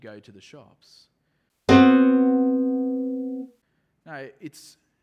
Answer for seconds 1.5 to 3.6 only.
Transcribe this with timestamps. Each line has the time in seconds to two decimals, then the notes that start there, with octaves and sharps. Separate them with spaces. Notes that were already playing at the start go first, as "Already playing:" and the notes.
1.69 B3 C4 F#4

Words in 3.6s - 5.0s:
No, it's